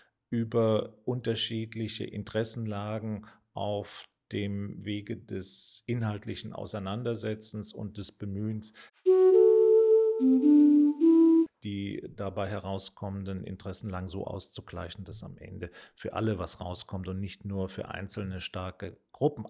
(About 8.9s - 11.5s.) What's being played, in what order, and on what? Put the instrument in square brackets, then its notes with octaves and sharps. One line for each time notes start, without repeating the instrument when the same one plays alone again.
[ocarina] F#4
A4
C4
D4
E4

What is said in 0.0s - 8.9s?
über unterschiedliche Interessenlagen auf dem Wege des inhaltlichen Auseinandersetzens und des Bemühens